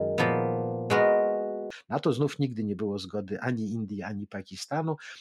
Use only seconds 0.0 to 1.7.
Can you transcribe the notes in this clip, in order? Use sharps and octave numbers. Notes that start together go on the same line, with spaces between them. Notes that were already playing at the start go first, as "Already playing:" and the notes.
Already playing: F#2 D#3 G#3
A#2 F3 B3
G#3 B3 F#4 A#4